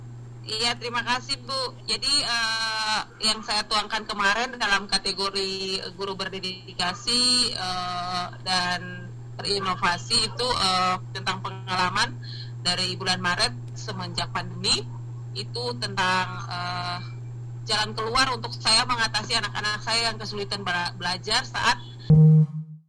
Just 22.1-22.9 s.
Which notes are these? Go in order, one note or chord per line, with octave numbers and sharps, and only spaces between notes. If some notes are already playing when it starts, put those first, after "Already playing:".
Already playing: D#3